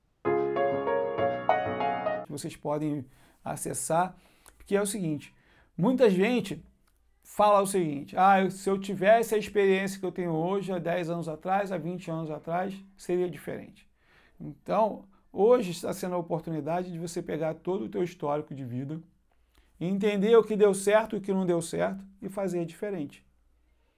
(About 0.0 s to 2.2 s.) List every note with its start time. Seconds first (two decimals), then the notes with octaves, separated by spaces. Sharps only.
0.25 C#2 F4 G#4
0.56 C#5 F5
0.72 C#2
0.87 A#4 C#5
1.18 B1 C#5 F5
1.49 D#5 F#5
1.65 B1
1.80 F5 G#5
2.06 D#5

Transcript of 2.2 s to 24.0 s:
que vocês podem acessar, que é o seguinte: muita gente fala o seguinte: ah, se eu tivesse a experiência que eu tenho hoje, há 10 anos atrás, há 20 anos atrás, seria diferente. Então, hoje está sendo a oportunidade de você pegar todo o teu histórico de vida, entender o que deu certo e o que não deu certo e fazer diferente.